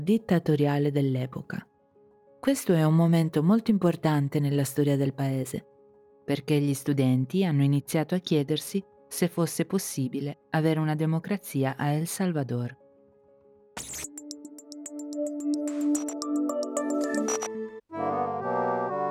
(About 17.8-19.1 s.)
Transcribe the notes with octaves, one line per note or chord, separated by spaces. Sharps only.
G2 D3 A#3 E4
B3
B2 F#3 A#3 G4
D3 G3 F#4